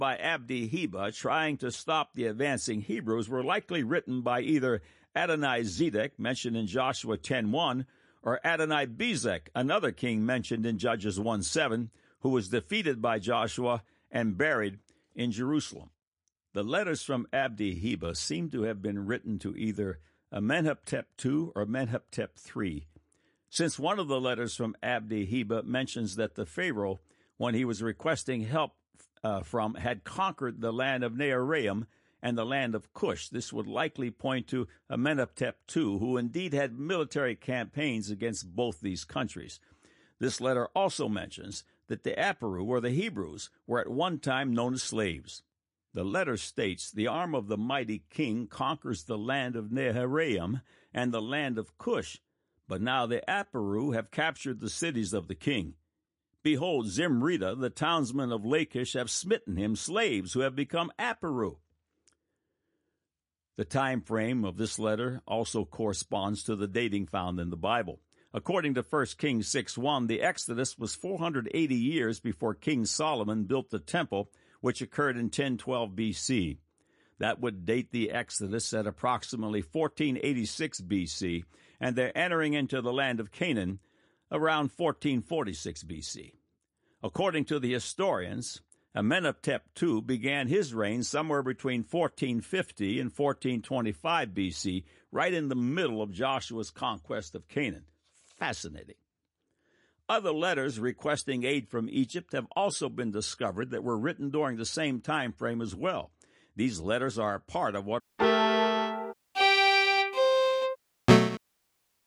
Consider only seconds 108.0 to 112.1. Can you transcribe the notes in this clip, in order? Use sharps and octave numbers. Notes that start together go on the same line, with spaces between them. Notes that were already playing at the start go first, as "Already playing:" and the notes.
A3 G4 A#4 E5 A5
G4 G5
C5
B2 F#3 A3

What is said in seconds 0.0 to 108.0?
by Abdi Heba trying to stop the advancing Hebrews were likely written by either Adonai Zedek, mentioned in Joshua 10.1, or Adonai Bezek, another king mentioned in Judges 1.7, who was defeated by Joshua and buried in Jerusalem. The letters from Abdi Heba seem to have been written to either Amenhotep II or Amenhotep III, since one of the letters from Abdi Heba mentions that the Pharaoh, when he was requesting help uh, from, had conquered the land of Naharaim and the land of Cush. This would likely point to Amenhotep II, who indeed had military campaigns against both these countries. This letter also mentions that the Aparu, or the Hebrews, were at one time known as slaves. The letter states, The arm of the mighty king conquers the land of Naharaim and the land of Cush, but now the Aparu have captured the cities of the king. Behold, Zimrida, the townsmen of Lachish, have smitten him, slaves who have become Aparu. The time frame of this letter also corresponds to the dating found in the Bible. According to 1 Kings 6.1, the Exodus was 480 years before King Solomon built the temple, which occurred in 1012 BC. That would date the Exodus at approximately 1486 BC, and they're entering into the land of Canaan around 1446 BC. According to the historians, Amenhotep II began his reign somewhere between 1450 and 1425 BC, right in the middle of Joshua's conquest of Canaan. Fascinating. Other letters requesting aid from Egypt have also been discovered that were written during the same time frame as well. These letters are part of what